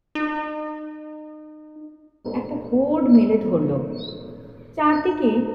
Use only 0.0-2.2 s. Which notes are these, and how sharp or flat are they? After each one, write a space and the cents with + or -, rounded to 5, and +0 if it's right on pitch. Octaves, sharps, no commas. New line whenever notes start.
D#4 -30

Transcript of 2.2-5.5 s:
একটা বোর্ড মেলে ধরল। চারদিকে